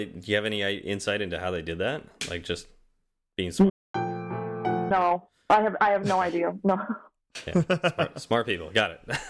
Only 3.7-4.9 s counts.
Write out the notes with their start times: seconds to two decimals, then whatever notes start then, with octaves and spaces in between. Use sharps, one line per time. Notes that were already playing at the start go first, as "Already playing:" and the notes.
3.94 A#2 F3 A3 G5
4.30 A#2 F3 A3
4.65 A#2 F3 A3 F#5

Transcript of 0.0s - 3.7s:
Do you have any insight into how they did that? Like just being smart.